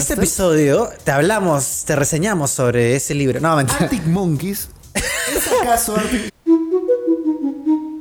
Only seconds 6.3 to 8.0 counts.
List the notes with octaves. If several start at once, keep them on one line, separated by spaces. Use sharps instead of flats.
E4
F#4
B4
E4
D#4
C#4
D#4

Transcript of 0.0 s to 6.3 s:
este episodio te hablamos, te reseñamos sobre ese libro. No, mentira. Arctic Monkeys. ¿Es acaso Arctic?